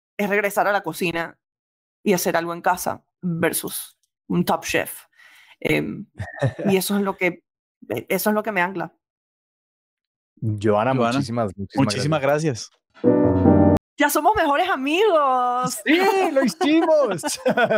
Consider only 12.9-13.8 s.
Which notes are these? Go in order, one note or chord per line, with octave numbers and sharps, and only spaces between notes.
B2 F#3 B3 D4
F#2
D#3 G3 A#3 D4